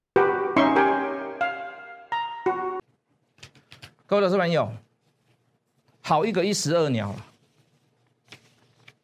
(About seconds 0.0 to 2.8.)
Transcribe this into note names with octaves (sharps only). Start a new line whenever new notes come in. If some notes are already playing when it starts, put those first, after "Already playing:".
F#4 G4 A#4 B4 G5
C#4 D#4 E5 C6 C#6
G4 A#4 G5 G#5
F5
A#5
F#4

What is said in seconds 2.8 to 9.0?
各位投资朋友，好一个一石二鸟